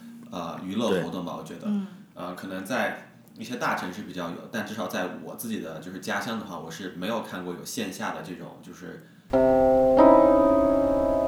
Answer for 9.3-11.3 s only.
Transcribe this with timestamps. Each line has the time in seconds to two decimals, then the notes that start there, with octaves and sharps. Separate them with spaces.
9.33 C3
9.97 C#4 D#4 E4